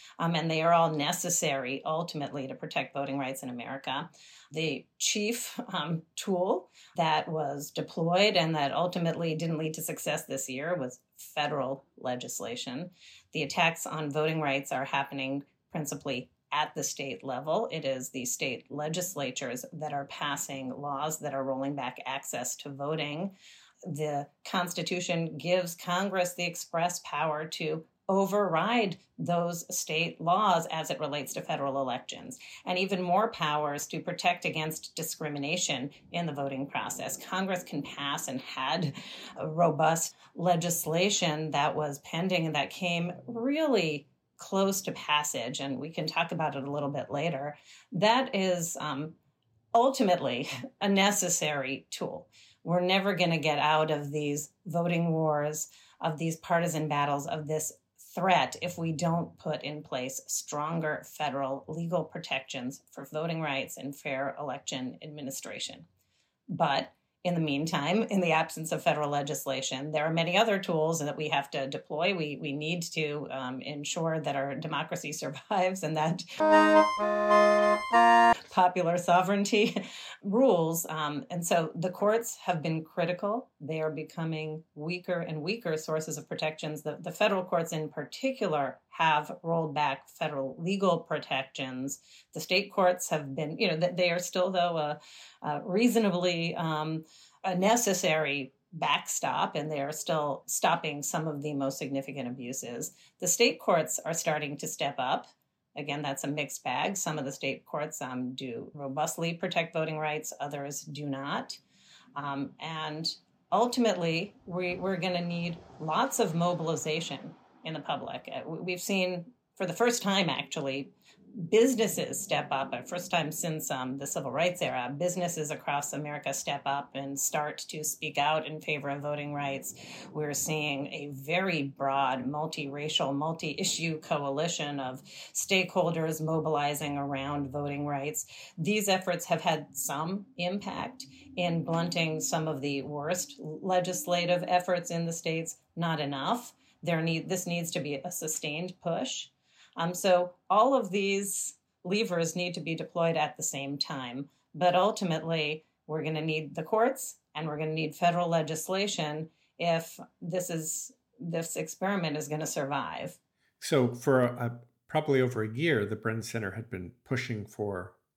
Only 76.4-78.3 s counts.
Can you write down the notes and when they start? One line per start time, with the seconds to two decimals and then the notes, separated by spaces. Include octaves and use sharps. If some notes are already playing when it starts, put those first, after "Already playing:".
Already playing: G#3 D#4
76.52 A#5
76.75 C6
76.98 G#3 F4
77.30 C6
77.62 C6
77.92 A#3 F4 A#5